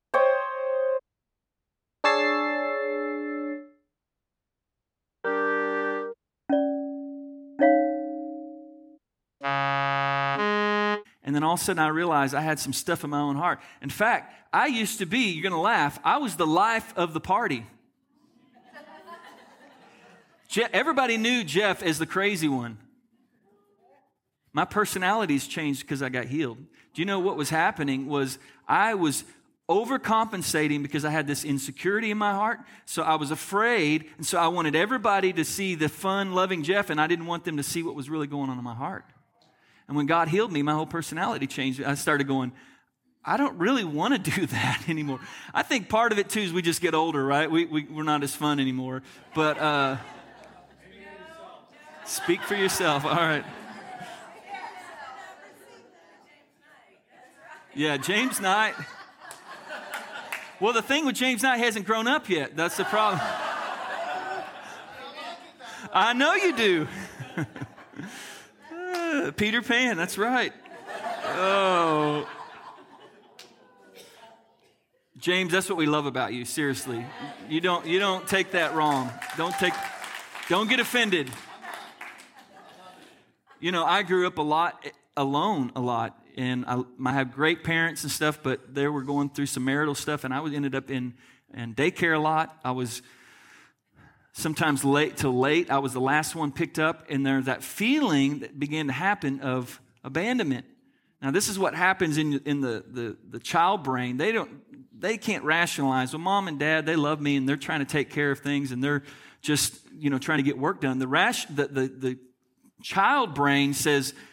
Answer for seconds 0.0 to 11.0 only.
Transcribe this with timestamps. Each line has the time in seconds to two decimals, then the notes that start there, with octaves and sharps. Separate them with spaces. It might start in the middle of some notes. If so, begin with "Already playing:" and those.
0.14 C5 C#5 D#5 G5
2.04 D4 G#4 C#5 E6 A6 C7
5.25 G3 D4 G4 A#4
6.49 C#4 D5
7.59 C#4 D#4 C#5 F5
9.42 C#3
10.37 G#3